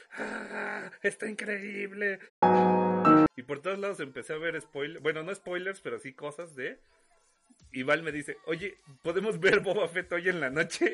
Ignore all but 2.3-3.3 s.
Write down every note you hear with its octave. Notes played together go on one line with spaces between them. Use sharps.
G#2 F#3 B3 D#4 G#5
D#3 A#3 D#4 E6